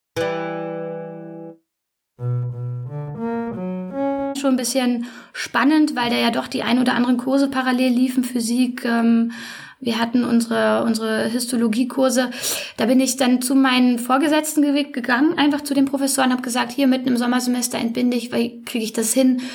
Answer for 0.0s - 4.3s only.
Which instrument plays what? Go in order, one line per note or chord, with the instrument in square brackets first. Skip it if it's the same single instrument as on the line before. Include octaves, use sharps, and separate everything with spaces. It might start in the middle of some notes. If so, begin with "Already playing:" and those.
[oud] E3 G3
[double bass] B2
B2
D3
A#3
F#3
C#4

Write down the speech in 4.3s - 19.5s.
schon ein bisschen spannend, weil da ja doch die ein oder anderen Kurse parallel liefen, Physik, ähm, wir hatten unsere, unsere Histologiekurse. Da bin ich dann zu meinen Vorgesetzten gegangen, einfach zu den Professoren, habe gesagt, hier mitten im Sommersemester entbinde ich, weil kriege ich das hin,